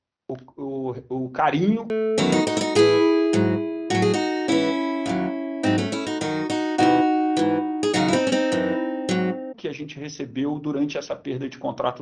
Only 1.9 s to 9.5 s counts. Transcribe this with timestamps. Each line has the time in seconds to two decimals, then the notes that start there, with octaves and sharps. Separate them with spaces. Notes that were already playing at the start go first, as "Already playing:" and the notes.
Already playing: A3
2.18 E2 D#3 F#3 C#4 E4
2.32 D#4 F#4
2.47 D#4 F#4
2.57 E4
2.61 D#4 F#4
2.75 A2 E3 E4 G#4
3.33 G#2 F#3
3.90 A2 F#3 F#4
4.02 G#4
4.14 D#4 F#4
4.48 G#2 E3 C#4 E4
5.06 D#2 D#3 F#3
5.63 G#2 F#3 C4 D#4
5.78 A3 C#4
5.92 C#4 E4
6.07 D#4 F#4
6.21 F#2 D#3 F#3 D#4 F#4
6.50 D#4 F#4
6.78 E2 C3 E3 D#4 F#4
7.37 G#2 E3
7.83 G#4
7.93 D#2 C#3 F#3 D#4 F#4
8.08 E4
8.13 C4 D#4
8.27 C#4
8.32 C4 D#4
8.52 F#2 E3
9.09 G#2 F#3